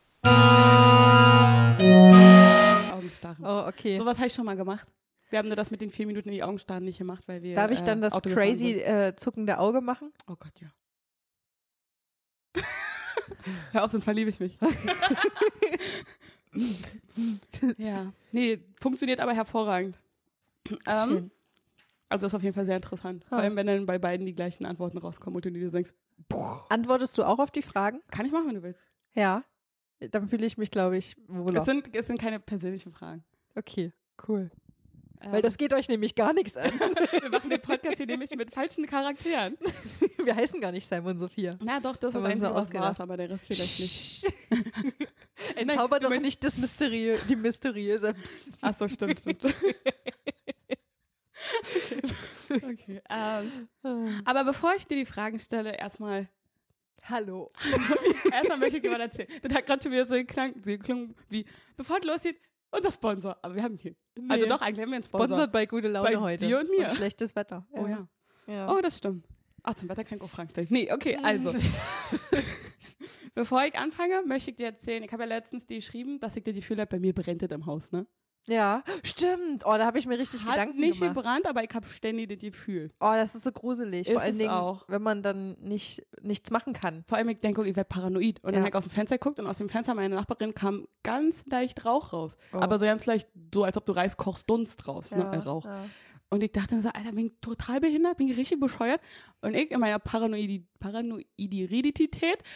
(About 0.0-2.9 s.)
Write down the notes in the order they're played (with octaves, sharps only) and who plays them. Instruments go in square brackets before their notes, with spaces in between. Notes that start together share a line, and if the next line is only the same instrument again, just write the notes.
[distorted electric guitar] A#2 [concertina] B3 F6
[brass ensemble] F#3 [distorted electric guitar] D#5
[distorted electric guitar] A#3 G#4 [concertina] D#5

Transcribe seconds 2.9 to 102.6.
Augen starren. Oh, okay. Sowas habe ich schon mal gemacht. Wir haben nur das mit den vier Minuten in die Augen starren nicht gemacht, weil wir Darf ich dann äh, das Auto crazy äh, zuckende Auge machen? Oh Gott, ja. Hör auf, sonst verliebe ich mich. ja. Nee, funktioniert aber hervorragend. Ähm, Schön. also ist auf jeden Fall sehr interessant. Vor Ah. allem, wenn dann bei beiden die gleichen Antworten rauskommen und du dir denkst, Antwortest du auch auf die Fragen? kann ich machen, wenn du willst. Ja. Dann fühle ich mich, glaube ich, wohler. Es sind, es sind keine persönlichen Fragen. Okay, cool. Ähm, Weil das geht euch nämlich gar nichts an. wir machen den Podcast hier nämlich mit falschen Charakteren. Wir heißen gar nicht Simon und Sophia. Na doch, das ist Haben uns so ausgedacht. aber der Rest vielleicht nicht. Entzauber doch nicht das Mysteriö die mysteriöse. Ach so, stimmt, stimmt. okay. okay. Ähm, aber bevor ich dir die Fragen stelle, erstmal Hallo. erstmal möchte ich dir mal erzählen. Das hat gerade schon wieder so geklang, so geklungen wie, bevor es losgeht, unser Sponsor. Aber wir haben keinen. Also doch, eigentlich haben wir einen Sponsor. Sponsored bei Gute Laune Bei heute. dir und mir. schlechtes Wetter. Oh ja. ja. Oh, das stimmt. Ach, zum Wetter kann ich auch Fragen stellen. Nee, okay, also. Bevor ich anfange, möchte ich dir erzählen, ich habe ja letztens dir geschrieben, dass ich dir die Gefühl habe, bei mir brennt es im Haus, ne? Ja, stimmt. Oh, da habe ich mir richtig Hat Gedanken nicht gemacht. gebrannt, aber ich habe ständig das Gefühl. Oh, das ist so gruselig. Ist Vor allen es Dingen, auch. wenn man dann nicht nichts machen kann. Vor allem, ich denke, ich werde paranoid. Und dann Ja. habe ich aus dem Fenster geguckt und aus dem Fenster meiner Nachbarin kam ganz leicht Rauch raus. Oh. Aber so ganz leicht, so als ob du Reis kochst, Dunst raus, ne, äh, Rauch. Ja. Und ich dachte mir so, Alter, bin ich total behindert, bin ich richtig bescheuert. Und ich in meiner Paranoidi Paranoidität